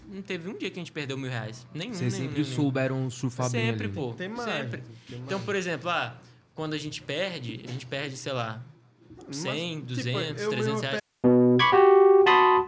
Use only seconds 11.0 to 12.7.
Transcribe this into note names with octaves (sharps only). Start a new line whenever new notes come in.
B2
B5 C#6 D6 G#6
F#4 G4
F#4 A5 B5 C6 D#6